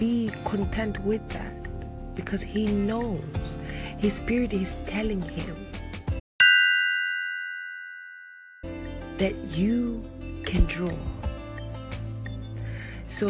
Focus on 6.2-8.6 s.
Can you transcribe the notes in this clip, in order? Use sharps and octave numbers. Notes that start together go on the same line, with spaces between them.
F#6 G6 B6 F7